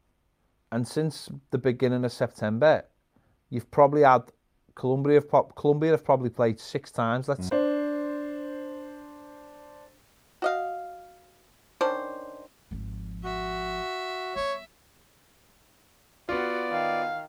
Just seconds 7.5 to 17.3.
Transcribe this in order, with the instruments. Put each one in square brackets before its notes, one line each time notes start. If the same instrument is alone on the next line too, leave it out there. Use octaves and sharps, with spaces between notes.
[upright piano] D4 C5
[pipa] F#4 D#5 F5
D#3 C#4 D4 C5
[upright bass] G#1 F3
[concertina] F#4 [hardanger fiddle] E5
[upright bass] G3 B3 [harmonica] C#5
[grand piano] B3 F4 [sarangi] F#4 [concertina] D5
[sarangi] D#3 [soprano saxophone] F5